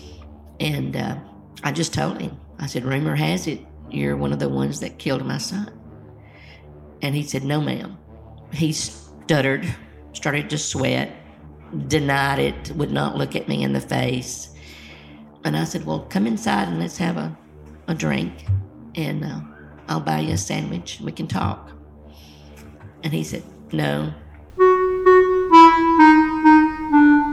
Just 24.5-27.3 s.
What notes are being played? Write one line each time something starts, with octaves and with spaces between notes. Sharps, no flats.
F#4
F#4
E4
D#4
D#4
D4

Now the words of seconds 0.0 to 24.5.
And uh, I just told him, I said, rumor has it you're one of the ones that killed my son. And he said, No, ma'am. He stuttered, started to sweat, denied it, would not look at me in the face. And I said, Well, come inside and let's have a, a drink, and uh, I'll buy you a sandwich and we can talk. And he said, No,